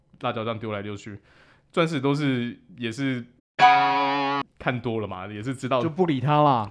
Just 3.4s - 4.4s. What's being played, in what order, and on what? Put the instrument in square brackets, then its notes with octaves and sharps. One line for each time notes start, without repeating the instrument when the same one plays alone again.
[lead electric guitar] C#3 [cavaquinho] C#5 F#5 B5 D#6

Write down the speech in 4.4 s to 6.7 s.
看多了嘛，也是知道就不理他了。